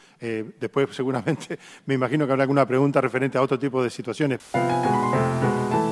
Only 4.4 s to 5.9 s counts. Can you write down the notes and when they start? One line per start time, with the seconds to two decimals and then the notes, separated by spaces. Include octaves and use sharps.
4.54 C3 F3 B3 F5
4.69 G#5
4.83 B2 G#3 B3 G#5
4.93 B5
5.03 C6
5.13 F2 C3 F3 A3
5.42 B2 G#3 B3
5.71 E3 A3 A5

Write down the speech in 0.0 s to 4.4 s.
Eh, después seguramente me imagino que habrá alguna pregunta referente a otro tipo de situaciones,